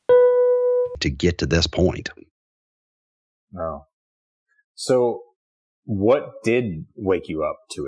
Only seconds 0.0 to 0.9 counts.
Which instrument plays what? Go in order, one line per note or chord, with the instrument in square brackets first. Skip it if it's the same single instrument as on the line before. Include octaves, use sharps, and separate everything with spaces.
[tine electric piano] B4